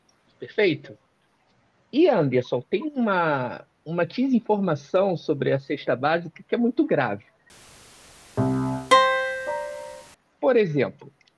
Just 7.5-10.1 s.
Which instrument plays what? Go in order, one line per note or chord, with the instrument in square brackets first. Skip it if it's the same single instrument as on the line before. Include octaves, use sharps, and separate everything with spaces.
[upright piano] C2
[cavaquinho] C5 [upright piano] G5 A#6 B6
[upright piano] D5 A#5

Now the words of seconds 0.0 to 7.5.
Perfeito? E Anderson, tem uma, uma desinformação sobre a cesta básica que é muito grave.